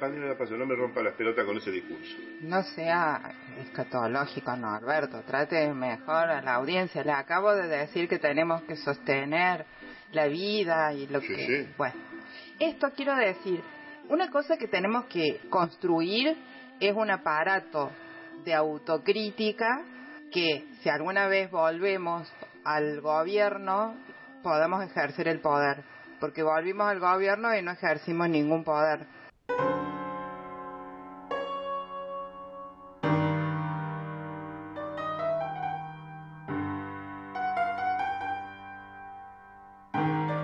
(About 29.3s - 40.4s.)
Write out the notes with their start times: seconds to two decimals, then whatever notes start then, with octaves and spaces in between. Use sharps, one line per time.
29.49 B4
29.58 F#2 D3 C5
31.31 C#5
33.03 G2 D#3 D5
34.76 D5
34.97 D#5
35.19 E5
35.41 G5
35.56 F#5
35.63 G5
36.48 G2 D3
37.35 F#5
37.57 F5
37.78 F#5
37.99 G5
38.21 G5
39.94 G#2 D#3 G5
40.28 D5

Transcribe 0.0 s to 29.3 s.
pandemia la no me rompa las pelotas con ese discurso. No sea escatológico, no, Alberto, trate mejor a la audiencia. Le acabo de decir que tenemos que sostener la vida y lo que... Bueno, esto quiero decir, una cosa que tenemos que construir es un aparato de autocrítica que si alguna vez volvemos al gobierno podamos ejercer el poder, porque volvimos al gobierno y no ejercimos ningún poder.